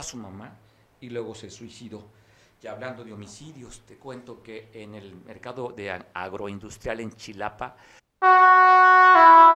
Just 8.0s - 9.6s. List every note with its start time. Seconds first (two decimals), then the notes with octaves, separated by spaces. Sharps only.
8.23 F#4
9.15 E4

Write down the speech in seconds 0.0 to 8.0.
su mamá y luego se suicidó. Y hablando de homicidios, te cuento que en el mercado de agroindustrial en Chilapa,